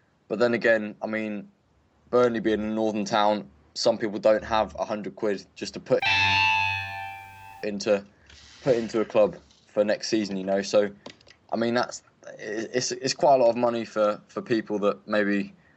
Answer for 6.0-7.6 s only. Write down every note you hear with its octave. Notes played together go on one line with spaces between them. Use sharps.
G5 A5